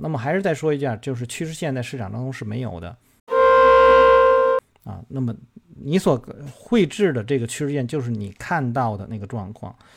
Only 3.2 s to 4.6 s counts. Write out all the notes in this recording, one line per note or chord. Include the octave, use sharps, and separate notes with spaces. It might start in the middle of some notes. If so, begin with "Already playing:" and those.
A#4 C5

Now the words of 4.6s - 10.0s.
啊。那么你所绘制的这个趋势线就是你看到的那个状况。